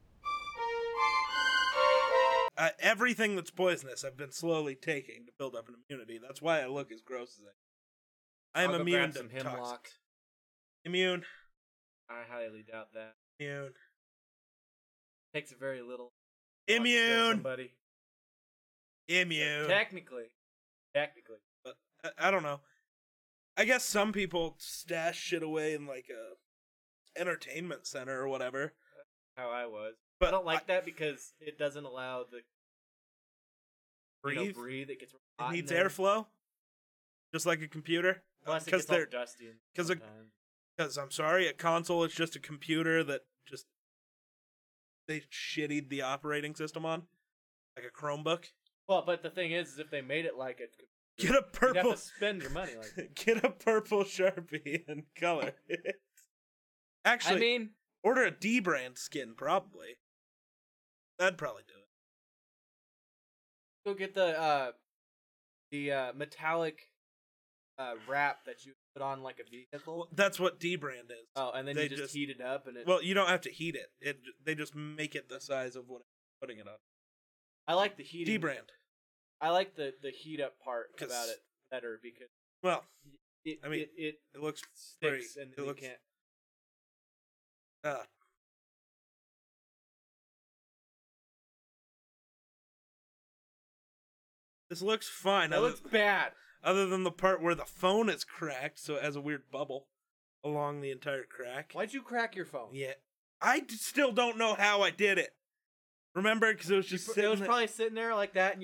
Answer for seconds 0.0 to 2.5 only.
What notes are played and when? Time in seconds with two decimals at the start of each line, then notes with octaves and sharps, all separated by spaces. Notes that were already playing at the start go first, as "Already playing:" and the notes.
0.24 D6
0.57 A#4
0.96 A5 C6 D6 C7
1.29 C6 F#6 G6
1.74 C5 D5 A#5 C#6 F6
2.11 A#4 C5 E5 A#5 B5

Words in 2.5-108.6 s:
Uh, everything that's poisonous, I've been slowly taking to build up an immunity. That's why I look as gross as I. I am I'll immune to hemlock. Immune. I highly doubt that. Immune. Takes a very little. Immune. Somebody. Immune. Technically, technically. But I, I don't know. I guess some people stash shit away in like a entertainment center or whatever. How I was. But I don't like that because it doesn't allow the breathe. You know, breathe. It gets it needs airflow, just like a computer. Plus, it Because gets they're dusty. and 'cause it- sometimes. because I'm sorry, a console is just a computer that just they shittied the operating system on, like a Chromebook. Well, but the thing is, is if they made it like it, Get a you'd have purple, to spend your money. Like, get a purple sharpie and color it. Actually, I mean, order a dbrand skin probably. That'd probably do it. go get the uh, the uh, metallic uh, wrap that you put on like a vehicle. Well, that's what dbrand is. Oh, and then they you just, just- heat it up, and it. Well, you don't have to heat it. It they just make it the size of what I'm putting it on. I like the heat dbrand. I like the the heat up part about it better because Well, it I mean, it, it it looks pretty. sticks and it you looks. can't. Uh, this looks fine. That looks bad. Other than the part where the phone is cracked, so it has a weird bubble along the entire crack. Why'd you crack your phone? Yeah, I d- still don't know how I did it. Remember, because it was just sitting it was there- probably sitting there like that, and